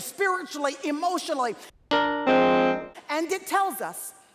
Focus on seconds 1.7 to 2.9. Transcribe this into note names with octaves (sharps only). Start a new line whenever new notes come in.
D4 A#4
F3 G#3 C4